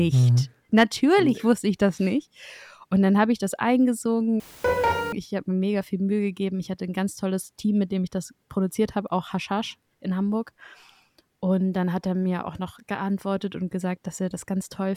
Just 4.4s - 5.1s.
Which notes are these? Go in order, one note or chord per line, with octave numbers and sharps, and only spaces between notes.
B4
A#4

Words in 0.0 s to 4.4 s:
nicht. Natürlich wusste ich das nicht. Und dann habe ich das eingesungen.